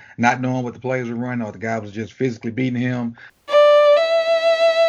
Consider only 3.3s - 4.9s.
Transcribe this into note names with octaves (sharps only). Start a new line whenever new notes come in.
D5
E5